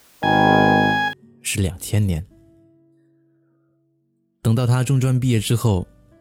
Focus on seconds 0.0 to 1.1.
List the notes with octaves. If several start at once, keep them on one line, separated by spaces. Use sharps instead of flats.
G#1 D#3 G#3 B3 G#5